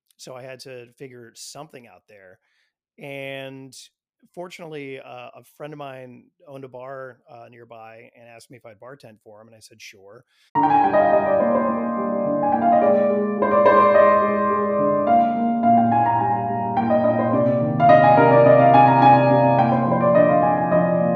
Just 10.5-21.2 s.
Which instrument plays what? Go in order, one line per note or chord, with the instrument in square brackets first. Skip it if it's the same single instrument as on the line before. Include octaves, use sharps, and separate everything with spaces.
[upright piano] D3 A#5
G5
G#5
G3 G5
D#5
F5
G3 D#5
D5
A#3 C5
C5
A#3
G3
D3
G#5
A#3 G5
F5
D#5
G#3 D5
G#3
G#3 C5
D5
G#3 C5
D5
G#3 D#5
G#3
G#3
D3
A#3 F5
A#3
A#2 F5
G5
A#2 G#5
A#5
G3 G#5
G3
A#3 G5
D#5
A#2 D#5
C5
C3 D5
D#3
F5
C3 D#5
G#5
C3 A#4
D5
C3 D#5
F5
C3 G#5
A#5
C3 G#5
C3
A#3 G5
C5
F3 C5
D5
D3 D#5
F5
F3 G#5
G#5
F3 D#5
A#3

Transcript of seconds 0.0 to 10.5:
so I had to figure something out there. And fortunately, uh, a friend of mine owned a bar uh, nearby and asked me if I'd bartend for him, and I said sure.